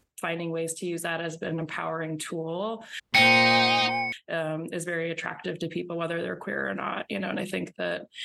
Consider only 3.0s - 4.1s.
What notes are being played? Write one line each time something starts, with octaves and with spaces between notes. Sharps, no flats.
A#2 D#4 C5 G5 C#7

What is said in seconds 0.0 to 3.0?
finding ways to use that as an empowering tool